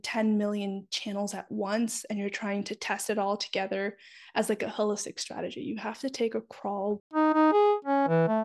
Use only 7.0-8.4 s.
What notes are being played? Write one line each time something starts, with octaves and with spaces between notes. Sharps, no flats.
D#4
D#4
G#4
C#4
E3
A3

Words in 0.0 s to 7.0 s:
10 million channels at once and you're trying to test it all together as like a holistic strategy you have to take a crawl